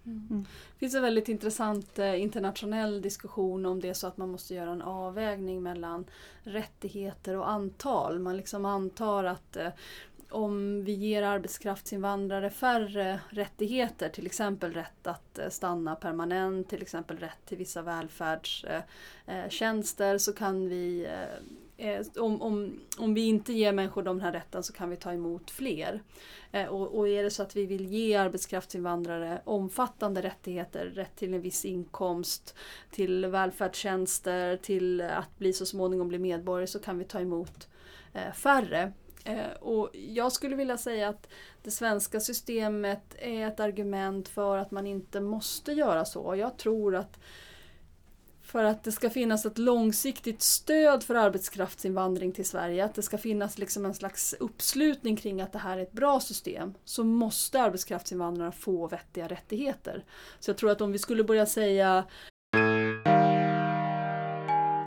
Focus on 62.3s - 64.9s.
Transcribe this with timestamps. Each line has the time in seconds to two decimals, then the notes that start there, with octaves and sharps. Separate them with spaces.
62.53 A2 A4 G#6 D#7
63.06 D#3 G3 F5
64.48 G#5